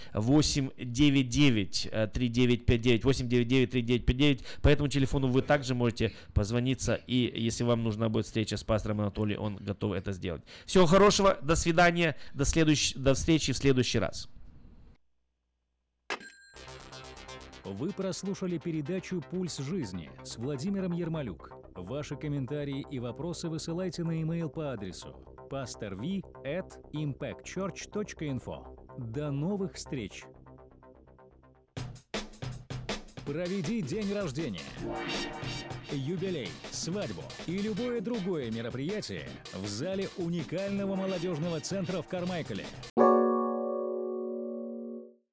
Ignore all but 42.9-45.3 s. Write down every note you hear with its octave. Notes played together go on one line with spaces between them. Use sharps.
A#3 F#4 G#4 B4 C#5 D5